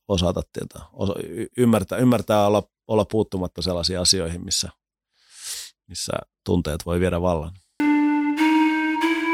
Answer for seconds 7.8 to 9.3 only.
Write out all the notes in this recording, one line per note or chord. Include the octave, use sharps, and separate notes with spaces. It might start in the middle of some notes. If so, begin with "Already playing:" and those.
Already playing: D4
D#4
E4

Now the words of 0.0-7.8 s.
osata tietää, osa, ymmärtää, ymmärtää olla, olla puuttumatta sellaisiin asioihin, missä, missä tunteet voi viedä vallan.